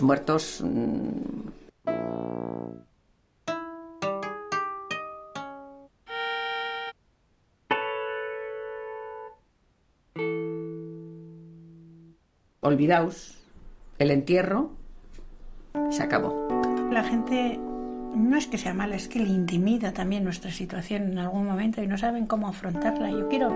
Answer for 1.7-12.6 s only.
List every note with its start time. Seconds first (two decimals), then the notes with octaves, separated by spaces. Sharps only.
1.87 A#1 E4
3.48 E4
4.02 G3
4.23 G#4
4.52 G4
4.91 D#5
5.35 C#4
6.10 A#4 G5
7.71 A4 B4 C#5 A5
10.16 E3 A4